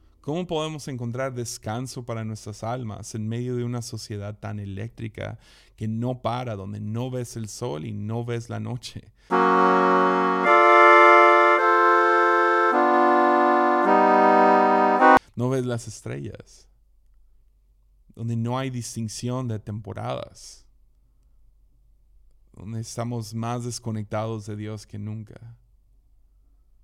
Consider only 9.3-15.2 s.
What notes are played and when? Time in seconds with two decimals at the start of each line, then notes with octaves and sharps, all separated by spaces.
9.31 F#3 A#3 C#4 F#4
10.44 F4 A4 D5 F5
11.58 F4 A4 C5
12.72 B3 D4 F4
13.84 G3 B3 D#4
14.98 C4 D#4 F#4 B4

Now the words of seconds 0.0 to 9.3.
¿Cómo podemos encontrar descanso para nuestras almas en medio de una sociedad tan eléctrica que no para, donde no ves el sol y no ves la noche,